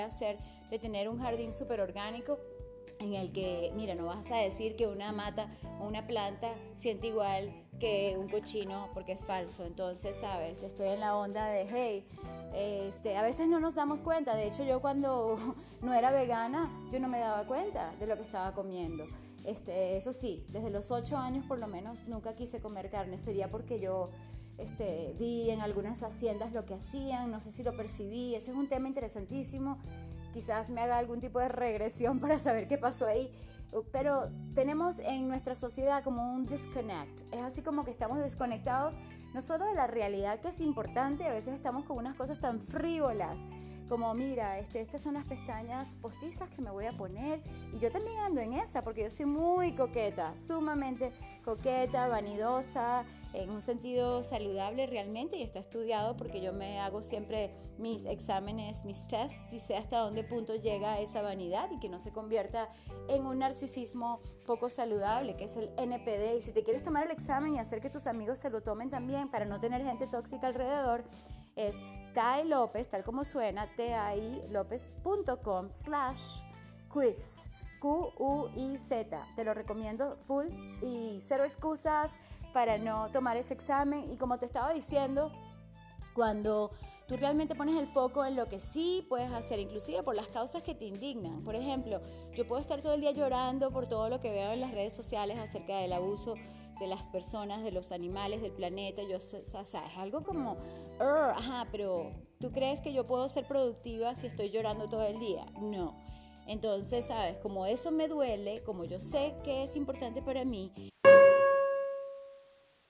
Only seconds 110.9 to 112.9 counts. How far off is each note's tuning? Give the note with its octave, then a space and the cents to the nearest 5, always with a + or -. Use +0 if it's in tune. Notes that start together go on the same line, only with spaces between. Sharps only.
C#5 -10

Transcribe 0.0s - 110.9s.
a hacer, de tener un jardín súper orgánico en el que, mira, no vas a decir que una mata o una planta siente igual que un cochino porque es falso. Entonces, sabes, estoy en la onda de, hey, este, a veces no nos damos cuenta. De hecho, yo cuando no era vegana, yo no me daba cuenta de lo que estaba comiendo. Este, eso sí, desde los ocho años por lo menos nunca quise comer carne. Sería porque yo este, vi en algunas haciendas lo que hacían, no sé si lo percibí. Ese es un tema interesantísimo. Quizás me haga algún tipo de regresión para saber qué pasó ahí pero tenemos en nuestra sociedad como un disconnect. Es así como que estamos desconectados no solo de la realidad que es importante, a veces estamos con unas cosas tan frívolas como mira, este, estas son las pestañas postizas que me voy a poner y yo también ando en esa porque yo soy muy coqueta, sumamente coqueta, vanidosa, en un sentido saludable realmente y está estudiado porque yo me hago siempre mis exámenes, mis tests y sé hasta dónde punto llega esa vanidad y que no se convierta en un narcisismo poco saludable, que es el NPD. Y si te quieres tomar el examen y hacer que tus amigos se lo tomen también para no tener gente tóxica alrededor, es Tai López, tal como suena, tailopez.com slash quiz. Q-U-I-Z. Te lo recomiendo full y cero excusas para no tomar ese examen. Y como te estaba diciendo, cuando tú realmente pones el foco en lo que sí puedes hacer, inclusive por las causas que te indignan. Por ejemplo, yo puedo estar todo el día llorando por todo lo que veo en las redes sociales acerca del abuso de las personas, de los animales, del planeta. Yo, o sea, es algo como, ajá, pero ¿tú crees que yo puedo ser productiva si estoy llorando todo el día? No. Entonces, sabes, como eso me duele, como yo sé que es importante para mí